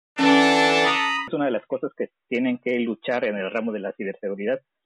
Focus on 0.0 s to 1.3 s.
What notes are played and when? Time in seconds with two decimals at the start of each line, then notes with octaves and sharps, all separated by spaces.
0.19 D3 E3 C#4 D4 A4
0.85 A#5 B5 D#6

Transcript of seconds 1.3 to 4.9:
es una de las cosas que tienen que luchar en el ramo de la ciberseguridad,